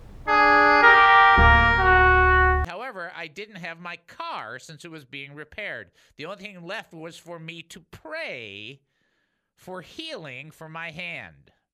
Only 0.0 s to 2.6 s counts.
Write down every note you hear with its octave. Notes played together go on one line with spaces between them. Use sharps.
D4 G#4
G4 A#4
D1 A#3
F#4